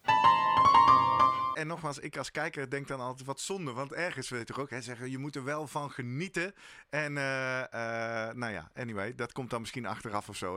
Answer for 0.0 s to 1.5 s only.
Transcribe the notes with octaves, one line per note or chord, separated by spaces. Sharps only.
A5 B5
A#5 C6
C6
C#6
A#5 C6
C6 D6
C6 D6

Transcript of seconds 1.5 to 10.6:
En nogmaals, ik als kijker denk dan altijd wat zonde. Want ergens wil je toch ook hè, zeggen, je moet er wel van genieten. En uh, uh, nou ja, anyway, dat komt dan misschien achteraf of zo.